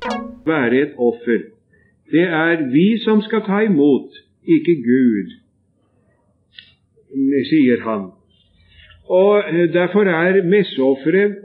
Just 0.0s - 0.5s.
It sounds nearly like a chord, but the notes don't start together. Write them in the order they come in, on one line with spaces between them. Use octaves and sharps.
A#4 B3 A3 C#5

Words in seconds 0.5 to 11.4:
være et offer. Det er vi som skal ta imot, ikke Gud, sier han. Og Derfor er messeofferet